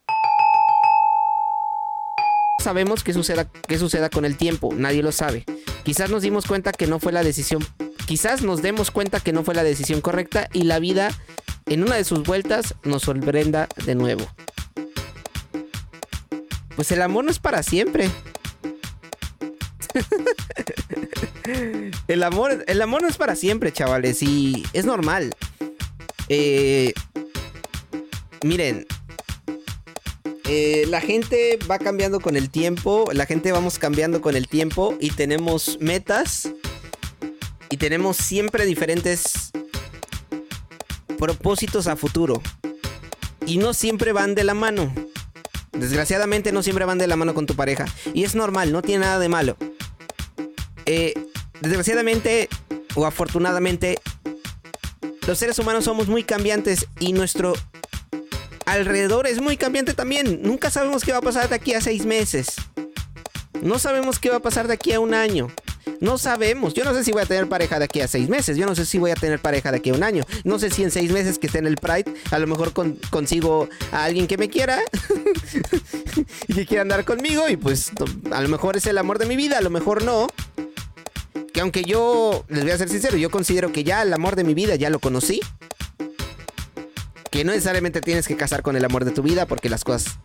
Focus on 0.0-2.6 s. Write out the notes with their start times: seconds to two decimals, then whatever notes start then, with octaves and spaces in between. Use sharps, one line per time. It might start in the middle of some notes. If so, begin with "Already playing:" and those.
0.09 A5
0.24 G#5
0.39 A5
0.54 A5
0.69 G#5
0.84 A5
2.18 G#5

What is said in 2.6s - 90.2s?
sabemos qué suceda, qué suceda con el tiempo, nadie lo sabe. Quizás nos dimos cuenta que no fue la decisión, quizás nos demos cuenta que no fue la decisión correcta y la vida en una de sus vueltas nos sorprenda de nuevo. Pues el amor no es para siempre. el, amor, el amor no es para siempre, chavales, y es normal. Eh, miren, eh, la gente va cambiando con el tiempo, la gente vamos cambiando con el tiempo y tenemos metas y tenemos siempre diferentes propósitos a futuro. Y no siempre van de la mano. Desgraciadamente no siempre van de la mano con tu pareja. Y es normal, no tiene nada de malo. Eh, desgraciadamente o afortunadamente, los seres humanos somos muy cambiantes y nuestro alrededor es muy cambiante también. Nunca sabemos qué va a pasar de aquí a seis meses. No sabemos qué va a pasar de aquí a un año. No sabemos. Yo no sé si voy a tener pareja de aquí a seis meses. Yo no sé si voy a tener pareja de aquí a un año. No sé si en seis meses que esté en el Pride, a lo mejor consigo a alguien que me quiera y que quiera andar conmigo. Y pues a lo mejor es el amor de mi vida, a lo mejor no que aunque yo, les voy a ser sincero, yo considero que ya el amor de mi vida ya lo conocí. Que no necesariamente tienes que casar con el amor de tu vida porque las cosas